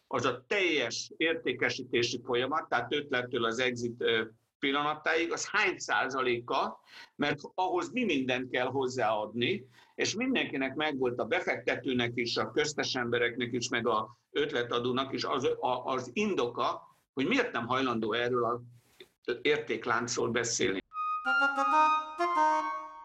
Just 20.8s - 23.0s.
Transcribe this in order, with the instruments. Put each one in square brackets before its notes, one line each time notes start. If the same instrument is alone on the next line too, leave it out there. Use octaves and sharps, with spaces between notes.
[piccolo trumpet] D#6
[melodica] C4 [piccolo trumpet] F6
[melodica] C#4
[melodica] C#4 [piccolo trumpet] D#6
[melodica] D#4
[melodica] F4 [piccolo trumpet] C6
[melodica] D#4
[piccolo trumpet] C#6